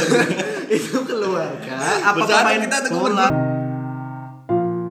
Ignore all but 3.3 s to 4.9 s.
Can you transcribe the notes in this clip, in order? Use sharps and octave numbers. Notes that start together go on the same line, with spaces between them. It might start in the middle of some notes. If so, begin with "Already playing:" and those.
Already playing: C3 D#3 D#5
A#2 F3 F5